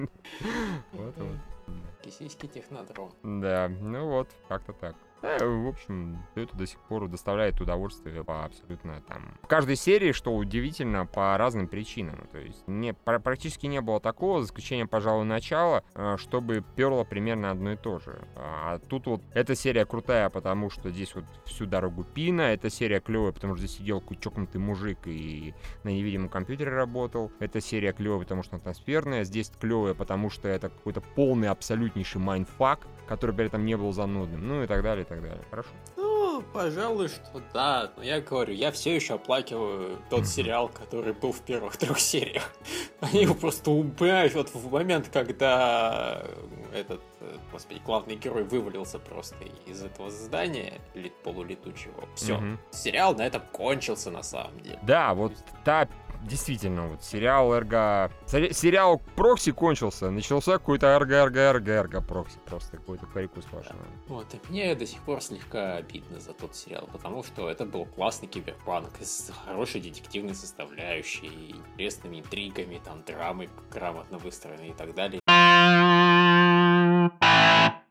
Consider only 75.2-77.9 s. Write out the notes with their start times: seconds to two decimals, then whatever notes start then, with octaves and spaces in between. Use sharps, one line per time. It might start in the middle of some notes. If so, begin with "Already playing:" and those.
75.28 F3
77.22 A2 E3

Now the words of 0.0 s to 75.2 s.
Вот вот. Сиськи, технодром. Да, ну вот, как-то так. В общем, это до сих пор доставляет удовольствие по абсолютно там... В каждой серии, что удивительно, по разным причинам. То есть не, практически не было такого, за исключением, пожалуй, начала, э, чтобы перло примерно одно и то же. А тут вот эта серия крутая, потому что здесь вот всю дорогу пина, эта серия клевая, потому что здесь сидел чокнутый мужик и на невидимом компьютере работал. Эта серия клевая, потому что атмосферная. Здесь клевая, потому что это какой-то полный абсолютнейший mindfuck, который при этом не был занудным. Ну и так далее, так далее. Хорошо? Ну, пожалуй, что да. Но я говорю, я все еще оплакиваю тот сериал, который был в первых трех сериях. Они его просто убирают вот в момент, когда этот, э, господи, главный герой вывалился просто из этого здания полулетучего. Все. Угу. Сериал на этом кончился на самом деле. Да, вот та действительно, вот сериал Эрго... Сериал Прокси кончился, начался какой-то Эрго, Эрго, Эрго, Эрго Прокси, просто какой-то парику сплошной. Вот, и мне до сих пор слегка обидно за тот сериал, потому что это был классный киберпанк с хорошей детективной составляющей, интересными интригами, там, драмой грамотно выстроенной и так далее